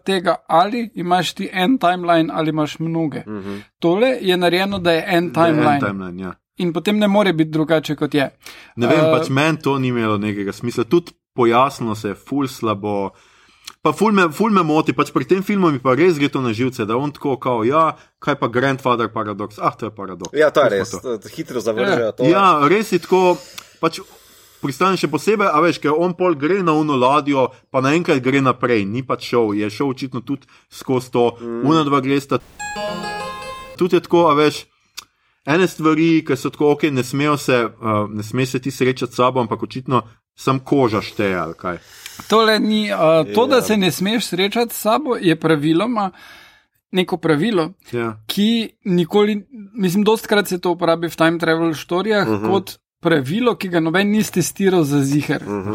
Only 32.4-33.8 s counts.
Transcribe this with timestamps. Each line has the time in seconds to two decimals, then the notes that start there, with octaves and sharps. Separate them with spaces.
32.60 G#5
32.76 G#3
32.88 F3
33.03 G#4
33.20 C5
33.42 C5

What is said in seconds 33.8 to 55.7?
tudi je tako, a veš. Ene stvari, ki so tako, ok, ne smejo se, uh, ne sme se ti srečati s sabo, ampak očitno sem koža šteje ali kaj. Tole ni, uh, to, da Ja. se ne smeš srečati s sabo, je praviloma neko pravilo, Ja. ki nikoli, mislim, dostkrat se to uporabi v time travel štorijah uh Mhm. -huh. kot pravilo, ki ga noben ni testiral za ziger. Uh -huh.